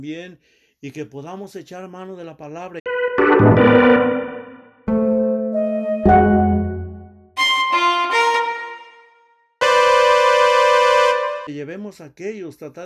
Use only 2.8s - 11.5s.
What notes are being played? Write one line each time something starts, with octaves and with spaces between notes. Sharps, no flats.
B4
D4 F#4 G4 A4 B4
A2 E3 G#3 B3 D4
B3 C4 A#4 B4 D5
A3 C5
D#5
F2 G#3 F#4 F#5
C6
F4
A#4
B4 C5 D5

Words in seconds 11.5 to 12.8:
y llevemos a aquellos, tratar